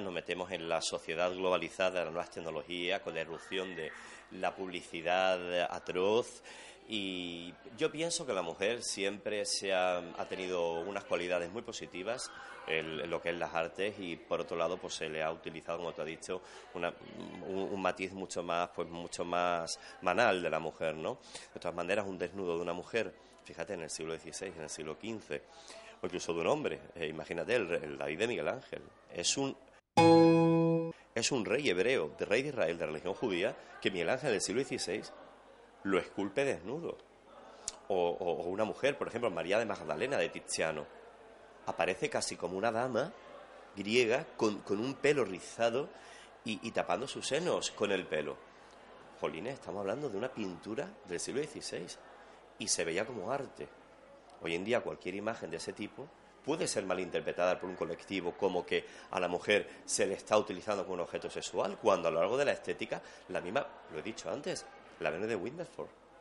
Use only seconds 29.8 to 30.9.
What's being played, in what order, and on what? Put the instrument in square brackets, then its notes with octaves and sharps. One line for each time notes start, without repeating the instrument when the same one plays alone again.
[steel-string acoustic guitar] E3 G#5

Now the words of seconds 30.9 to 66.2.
es un rey hebreo, de rey de Israel, de religión judía, que Miguel Ángel en el siglo XVI lo esculpe desnudo o, una mujer, por ejemplo, María de Magdalena de Tiziano, aparece casi como una dama griega con, un pelo rizado y, tapando sus senos con el pelo. Jolines, estamos hablando de una pintura del siglo XVI y se veía como arte. Hoy en día cualquier imagen de ese tipo puede ser malinterpretada por un colectivo como que a la mujer se le está utilizando como un objeto sexual, cuando a lo largo de la estética, la misma, lo he dicho antes, la Venus de Winterford